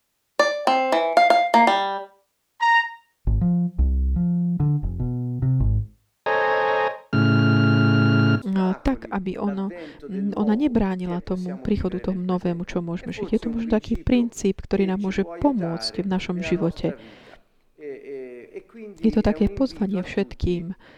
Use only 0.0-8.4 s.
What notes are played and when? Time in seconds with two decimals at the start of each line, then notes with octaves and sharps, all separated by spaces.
0.39 D5
0.67 C4
0.92 E3
1.17 F5
1.30 F5
1.54 A#3
1.67 G3
2.61 A#5
3.27 G#1
3.41 F3
3.79 C2
4.16 F3
4.60 D3
4.83 F1
5.00 B2
5.42 C3
5.60 G#1
6.26 A4 C5 C#5 D#5 G#5 A#5
7.13 A2 C#3 F6